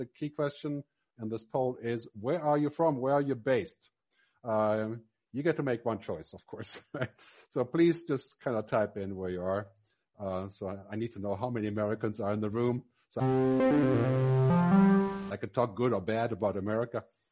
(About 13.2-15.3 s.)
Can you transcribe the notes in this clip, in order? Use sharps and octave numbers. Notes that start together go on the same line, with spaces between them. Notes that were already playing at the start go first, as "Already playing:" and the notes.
Already playing: C3
C4
D3
C3
A#2
C3
F3
G3